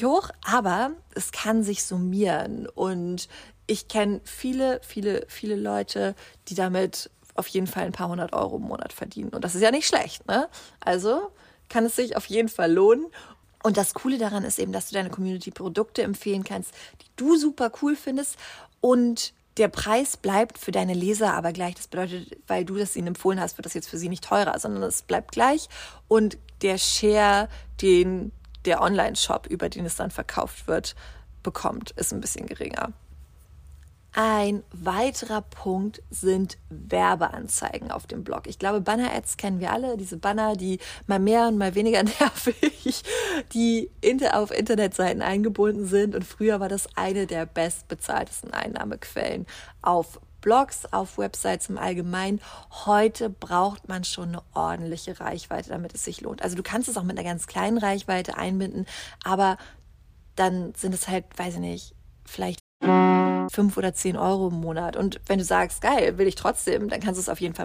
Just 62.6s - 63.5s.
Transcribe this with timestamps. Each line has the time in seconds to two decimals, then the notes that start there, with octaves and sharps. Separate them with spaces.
62.82 F#3 C#4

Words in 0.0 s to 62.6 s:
hoch, aber es kann sich summieren und ich kenne viele, viele, viele Leute, die damit auf jeden Fall ein paar hundert Euro im Monat verdienen. Und das ist ja nicht schlecht, ne? Also kann es sich auf jeden Fall lohnen. Und das Coole daran ist eben, dass du deine Community Produkte empfehlen kannst, die du super cool findest und der Preis bleibt für deine Leser aber gleich. Das bedeutet, weil du das ihnen empfohlen hast, wird das jetzt für sie nicht teurer, sondern es bleibt gleich. Und der Share, den der Online-Shop, über den es dann verkauft wird, bekommt, ist ein bisschen geringer. Ein weiterer Punkt sind Werbeanzeigen auf dem Blog. Ich glaube, Banner-Ads kennen wir alle. Diese Banner, die mal mehr und mal weniger nervig, die auf Internetseiten eingebunden sind. Und früher war das eine der bestbezahltesten Einnahmequellen auf Blogs, auf Websites im Allgemeinen. Heute braucht man schon eine ordentliche Reichweite, damit es sich lohnt. Also du kannst es auch mit einer ganz kleinen Reichweite einbinden, aber dann sind es halt, weiß ich nicht, vielleicht